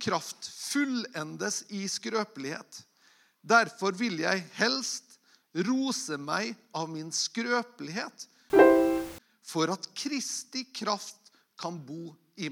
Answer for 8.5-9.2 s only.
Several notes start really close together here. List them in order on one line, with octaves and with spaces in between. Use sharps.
G4 E4 C5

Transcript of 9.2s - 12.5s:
for at Kristi kraft kan bo i